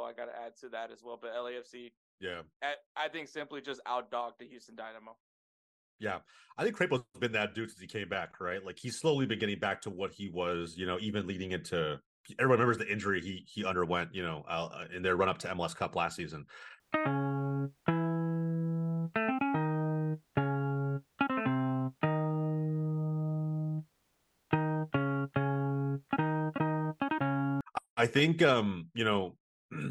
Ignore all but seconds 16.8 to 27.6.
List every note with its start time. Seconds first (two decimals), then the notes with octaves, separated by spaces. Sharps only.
16.94 D#4
17.05 C#3 C#4
17.88 E3 E4
19.16 A3
19.28 C4
19.41 C#4
19.54 D#3 D#4
20.37 C#3 C#4
21.21 C#4
21.30 C4
21.37 A3
21.46 C3 C4
22.03 D#3 D#4
24.53 D#3 D#4
24.94 C#3 C#4
25.36 C#3 C#4
26.13 C#4
26.18 D#3 D#4
26.56 C#4
26.60 D#3 D#4
27.02 C#4
27.11 D#4
27.20 C#3 C#4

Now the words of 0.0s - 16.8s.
I got to add to that as well. But LAFC, yeah, I think simply just outdogged the Houston Dynamo. Yeah, I think Crépeau's been that dude since he came back, right? Like he's slowly been getting back to what he was, you know, even leading into. Everyone remembers the injury he he underwent, you know, uh, in their run up to MLS Cup last season.